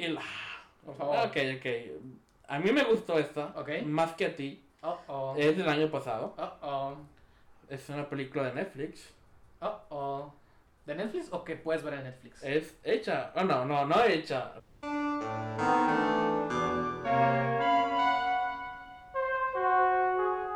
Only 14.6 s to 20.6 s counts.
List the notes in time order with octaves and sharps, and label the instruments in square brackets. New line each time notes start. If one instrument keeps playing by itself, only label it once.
[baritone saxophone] D4
A2
[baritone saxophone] D#3 [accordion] B3 C4
[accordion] E3 D4 [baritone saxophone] A3
[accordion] E2 D6 [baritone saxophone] B2
[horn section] C3 A#3 [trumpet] C#5
[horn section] C#4 B5 [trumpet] F5
[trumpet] F#5
[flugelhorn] C5
F#4
G#4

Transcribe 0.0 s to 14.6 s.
el. Por favor. Ok, ok. A mí me gustó esta. Ok. Más que a ti. Oh, oh. Es del año pasado. Oh. Es una película de Netflix. Oh, oh. ¿De Netflix o que puedes ver en Netflix? Es hecha. Oh, no, no, no hecha.